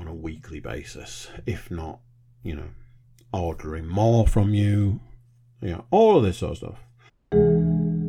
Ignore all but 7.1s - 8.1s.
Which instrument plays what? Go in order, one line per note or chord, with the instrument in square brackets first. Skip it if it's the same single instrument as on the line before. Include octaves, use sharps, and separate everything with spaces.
[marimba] D2 C3 E3 G#3 G#4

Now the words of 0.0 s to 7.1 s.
on a weekly basis. If not, you know, ordering more from you You know, all of this sort of stuff.